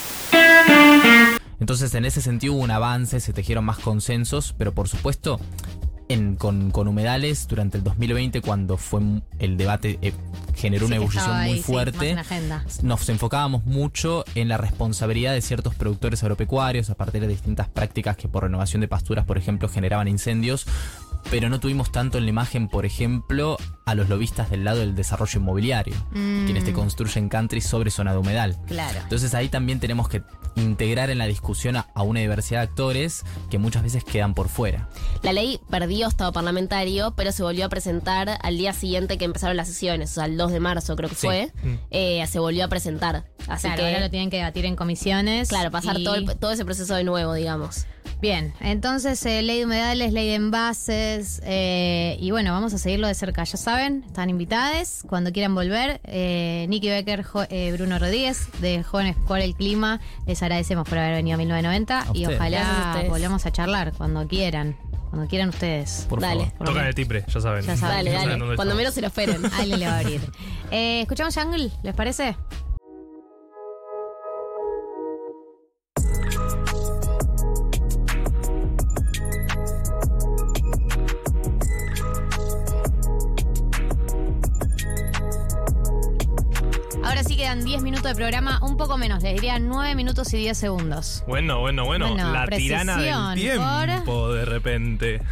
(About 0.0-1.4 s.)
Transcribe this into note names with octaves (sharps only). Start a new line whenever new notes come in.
E4
D4
A#3